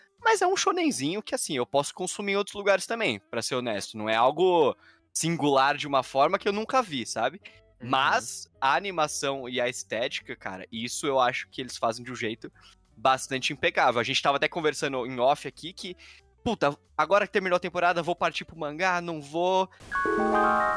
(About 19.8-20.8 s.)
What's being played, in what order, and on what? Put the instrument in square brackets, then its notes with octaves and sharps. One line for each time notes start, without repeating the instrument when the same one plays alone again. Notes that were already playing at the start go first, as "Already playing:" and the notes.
[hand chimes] C#6 F#6 G#6
E4 F#4 G#4 A4
A3 D#5 G5
D#5 F#5 G#5 C6 D#6 G6
C#6 E6 F6
A#6